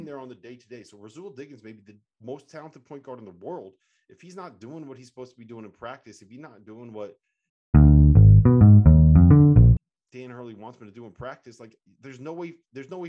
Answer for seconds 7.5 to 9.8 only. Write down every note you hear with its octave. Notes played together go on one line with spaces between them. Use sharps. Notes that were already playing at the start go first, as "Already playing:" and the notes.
D2
G#1
B2
G#2
D#2
F2
D3
A#1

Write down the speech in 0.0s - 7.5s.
in there on the day to day. So Rahsool Diggins may be the most talented point guard in the world. If he's not doing what he's supposed to be doing in practice, if he's not doing what